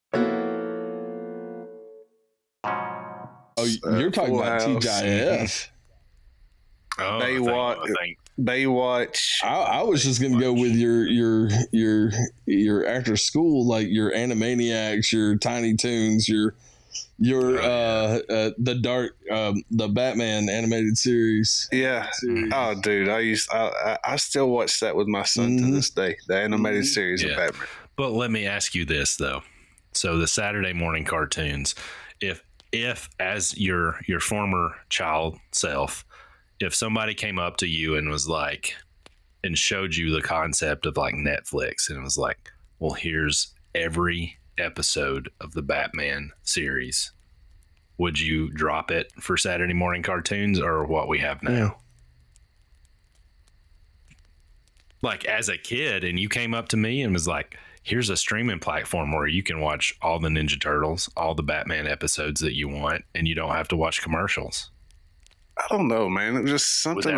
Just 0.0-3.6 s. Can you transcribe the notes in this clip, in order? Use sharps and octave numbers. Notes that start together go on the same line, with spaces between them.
F3 A#3 B3 E4 F#4 A4 C#5
G#2 B2 F3 F#3 C#4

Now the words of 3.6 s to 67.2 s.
oh uh, you're talking Full about House, TGIF. Oh, They I think- wa- I Baywatch. I, I was just gonna go with your your your your after school like your Animaniacs, your Tiny Toons, your your Oh, uh, uh the dark um the Batman animated series. Yeah. series. Oh, dude, I used I, I, I still watch that with my son to Mhm. this day. The animated series Yeah. of Batman. But let me ask you this though. So the Saturday morning cartoons, if if as your your former child self, if somebody came up to you and was like and showed you the concept of like Netflix and it was like, well, here's every episode of the Batman series. Would you drop it for Saturday morning cartoons or what we have now? Yeah. like as a kid and you came up to me and was like here's a streaming platform where you can watch all the ninja turtles all the batman episodes that you want and you don't have to watch commercials I don't know, man. It was just Would something.